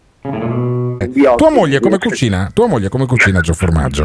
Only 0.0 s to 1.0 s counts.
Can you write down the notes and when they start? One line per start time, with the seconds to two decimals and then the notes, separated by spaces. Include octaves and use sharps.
0.25 C#3
0.33 A2
0.42 A#2
0.50 B2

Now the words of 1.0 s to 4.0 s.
occhi. tua moglie come cucina? Tua moglie come cucina Gio Formaggio?